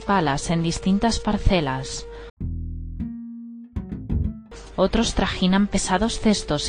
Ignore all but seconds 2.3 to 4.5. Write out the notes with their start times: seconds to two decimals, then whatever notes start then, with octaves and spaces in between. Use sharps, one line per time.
2.41 E1
3.00 A#3
3.76 F#3
3.92 G#1
4.10 F#1 D2
4.24 A3